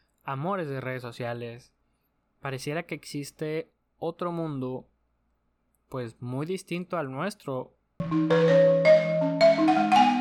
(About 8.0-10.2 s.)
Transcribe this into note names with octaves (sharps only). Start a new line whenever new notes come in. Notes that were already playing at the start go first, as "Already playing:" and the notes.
Already playing: E3
D#4
E3 B4
C#4 C#5
E3
G#3 D#5
E3
C#4
G#3 E5
D#4
F#5
G#3
F#5
B3 G#5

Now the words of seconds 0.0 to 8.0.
amores de redes sociales. Pareciera que existe otro mundo pues muy distinto al nuestro